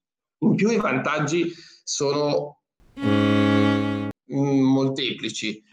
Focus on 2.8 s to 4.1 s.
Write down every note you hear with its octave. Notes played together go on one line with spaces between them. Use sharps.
G#2 C#4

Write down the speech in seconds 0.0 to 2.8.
In più i vantaggi sono